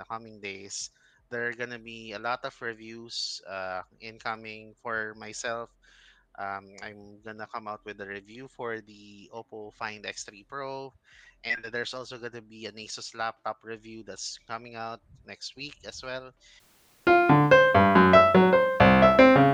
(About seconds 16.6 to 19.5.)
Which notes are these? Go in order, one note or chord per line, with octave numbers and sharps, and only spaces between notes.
F4
D3
C5
G2
F#2
E5
F#3
C5
C2
E5
C4
C#3